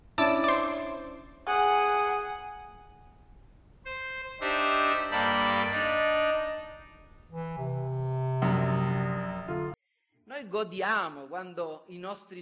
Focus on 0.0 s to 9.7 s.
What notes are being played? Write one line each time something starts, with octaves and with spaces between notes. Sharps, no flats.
C#4 D4 E4 A5 D6 E6
C5 D5
G#4 F#5
C5
D4 D#4 G4 C5 E5
G2 A#3 A4 D5 G5 B5
D4 D#4
E3
C3
A#1 F#2
D3 F4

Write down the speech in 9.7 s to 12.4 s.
Noi godiamo quando i nostri